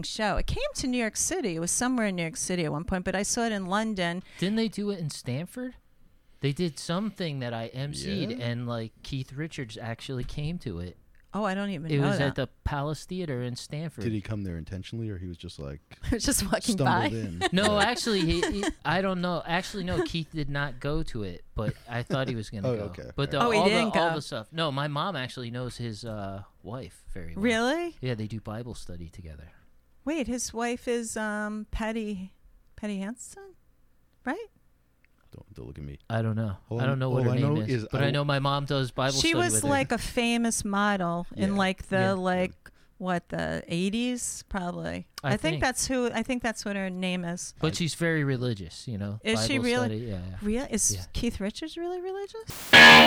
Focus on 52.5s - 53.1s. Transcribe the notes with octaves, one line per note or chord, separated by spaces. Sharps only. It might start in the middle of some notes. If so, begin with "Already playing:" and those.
D#2